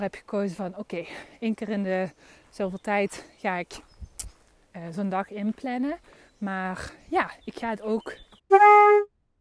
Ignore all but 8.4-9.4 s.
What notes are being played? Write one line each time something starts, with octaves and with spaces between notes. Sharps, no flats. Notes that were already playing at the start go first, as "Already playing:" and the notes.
G4
G#4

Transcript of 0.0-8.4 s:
heb gekozen van oké, één keer in de zoveel tijd ga ik uh, zo'n dag inplannen. Maar ja, ik ga het ook. Ik